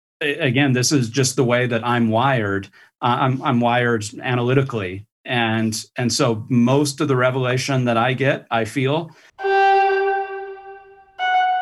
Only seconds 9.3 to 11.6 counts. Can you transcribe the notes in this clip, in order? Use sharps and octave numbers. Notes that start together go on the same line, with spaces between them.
G4
F#5